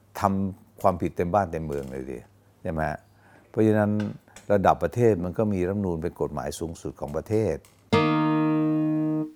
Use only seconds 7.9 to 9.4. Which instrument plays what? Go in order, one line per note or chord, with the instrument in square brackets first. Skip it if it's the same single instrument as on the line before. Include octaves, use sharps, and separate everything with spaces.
[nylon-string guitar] D#3 A#3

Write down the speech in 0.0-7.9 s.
ทำความผิดเต็มบ้านเต็มเมืองเลยดิใช่ไหมเพราะฉะนั้นระดับประเทศมันก็มีรัฐนูญเป็นกฎหมายสูงสุดของประเทศ